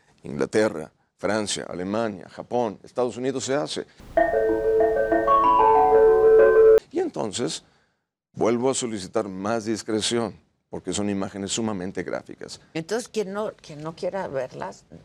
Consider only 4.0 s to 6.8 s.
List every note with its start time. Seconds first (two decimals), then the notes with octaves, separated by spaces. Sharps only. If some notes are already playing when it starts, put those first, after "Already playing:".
4.17 E4 E5
4.33 A4 C#5
4.49 E4
4.64 A4 C#5
4.80 E4 E5
4.96 C#5
5.12 E4 E5
5.27 C#5 C#6
5.44 C#4 B5
5.59 A4 C#5 A5
5.75 C#4 F#5
5.91 A4 C#5
6.07 F#4
6.23 A4 C#5
6.39 F#4 C#5
6.55 A4 C#5